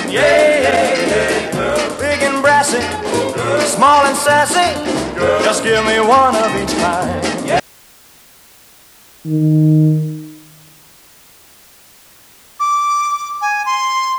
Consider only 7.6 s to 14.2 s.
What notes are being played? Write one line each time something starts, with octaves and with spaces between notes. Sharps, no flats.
D#3
D6
G#5
C6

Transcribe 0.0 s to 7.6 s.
Yeah, yeah, yeah. Brassy, small and sassy. Just give me one of each kind.